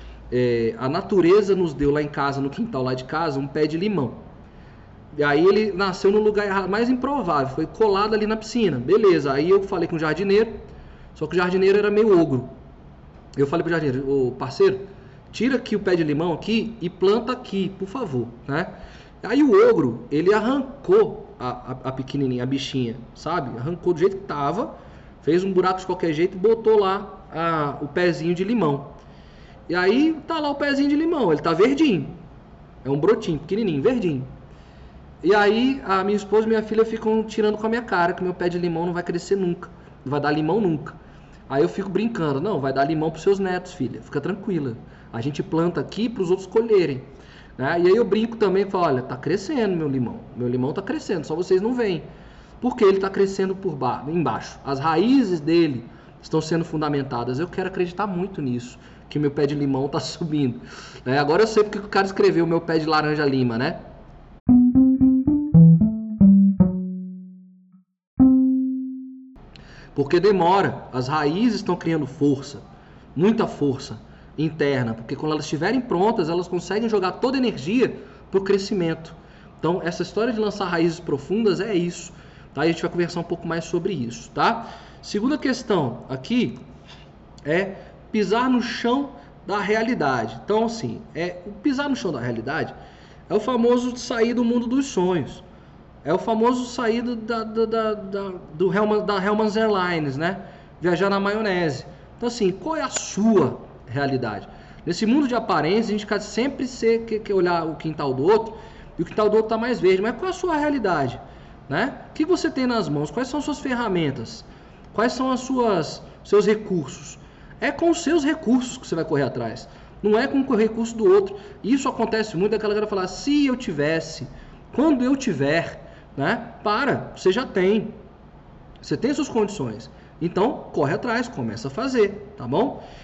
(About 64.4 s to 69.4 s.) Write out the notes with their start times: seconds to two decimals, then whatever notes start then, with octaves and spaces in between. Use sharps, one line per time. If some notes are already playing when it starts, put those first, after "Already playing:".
64.49 B3
64.75 C4
65.01 C4
65.27 D4
65.54 E3
65.81 A3
66.21 G3
66.60 F#3
68.20 C4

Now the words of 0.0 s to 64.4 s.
É, a natureza nos deu lá em casa, no quintal lá de casa, um pé de limão. E aí ele nasceu no lugar errado, mais improvável, foi colado ali na piscina. Beleza, aí eu falei com o jardineiro, só que o jardineiro era meio ogro. Eu falei pro jardineiro, ô parceiro, tira aqui o pé de limão aqui e planta aqui, por favor, né? Aí o ogro, ele arrancou a, a, a pequenininha, a bichinha, sabe? Arrancou do jeito que tava Fez um buraco de qualquer jeito e botou lá a, o pezinho de limão. E aí tá lá o pezinho de limão, ele tá verdinho. É um brotinho, pequenininho, verdinho. E aí a minha esposa e minha filha ficam tirando com a minha cara que meu pé de limão não vai crescer nunca. Não vai dar limão nunca. Aí eu fico brincando, não, vai dar limão pros seus netos, filha. Fica tranquila. A gente planta aqui para os outros colherem. Né? E aí eu brinco também, falo, olha, tá crescendo meu limão. Meu limão tá crescendo, só vocês não veem porque ele está crescendo por baixo, embaixo. As raízes dele estão sendo fundamentadas. Eu quero acreditar muito nisso, que meu pé de limão está subindo. É, agora eu sei porque o cara escreveu meu pé de laranja lima, né?